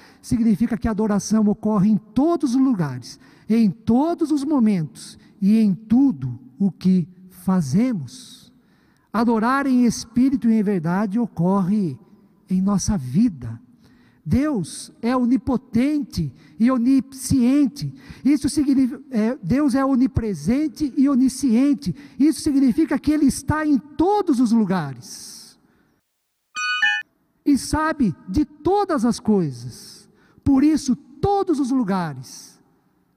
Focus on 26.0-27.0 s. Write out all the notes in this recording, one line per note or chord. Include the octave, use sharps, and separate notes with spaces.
D#6 F#6
G#5 A6 D#7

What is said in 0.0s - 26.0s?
significa que a adoração ocorre em todos os lugares, em todos os momentos e em tudo o que fazemos. Adorar em espírito e em verdade ocorre em nossa vida. Deus é onipotente e onisciente. Isso significa, é, Deus é onipresente e onisciente. Isso significa que Ele está em todos os lugares